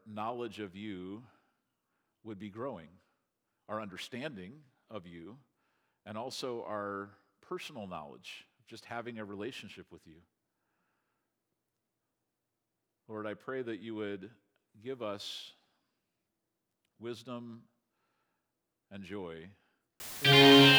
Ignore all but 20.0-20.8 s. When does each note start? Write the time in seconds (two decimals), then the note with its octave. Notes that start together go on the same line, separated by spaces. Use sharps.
20.25 C#3 G4
20.33 F4
20.41 D#4
20.51 F4
20.59 C4